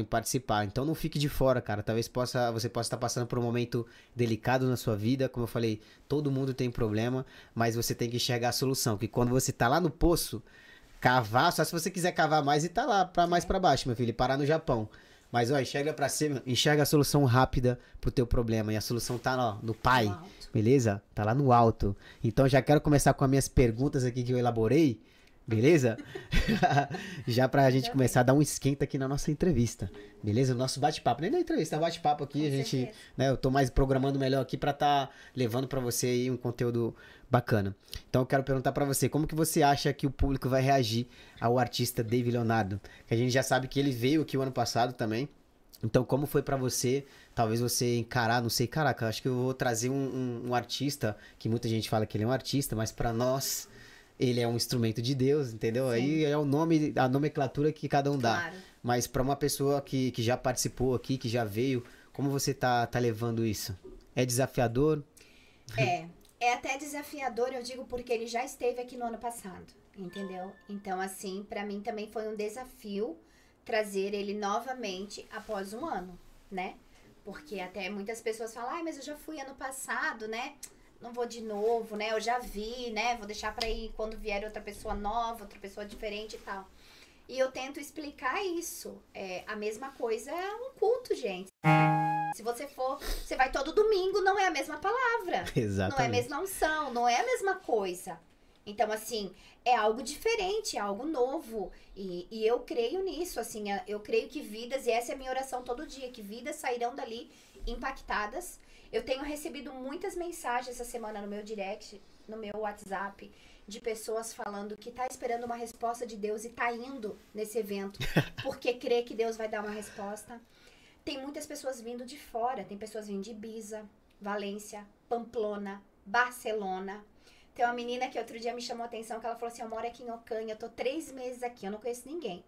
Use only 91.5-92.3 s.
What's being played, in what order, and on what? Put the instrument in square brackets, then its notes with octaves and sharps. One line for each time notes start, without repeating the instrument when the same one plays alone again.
[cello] D#3 [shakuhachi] G#5